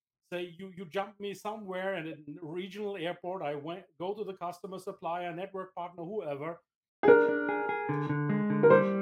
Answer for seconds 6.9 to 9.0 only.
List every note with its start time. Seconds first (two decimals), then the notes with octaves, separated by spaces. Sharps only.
7.03 G#4
7.08 D4 A#4
7.29 D4
7.49 G#4
7.69 G#4
7.89 D3
8.09 D3
8.29 G#3
8.50 D3
8.63 A#4
8.70 G3 C5